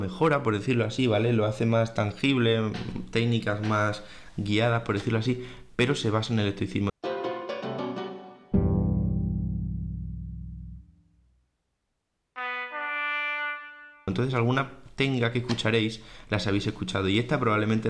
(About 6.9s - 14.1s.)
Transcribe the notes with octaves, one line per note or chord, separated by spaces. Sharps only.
F4 G4 B4 C5
F4 F#4 B4 C5
B4 C#5 D5
C3 G3 A3 F#4
B2 C#4 D5
G3 F#4
B1 E2 G2 G3
B3
D4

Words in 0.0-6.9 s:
mejora, por decirlo así, ¿vale? Lo hace más tangible, técnicas más guiadas, por decirlo así, pero se basa en el estoicismo.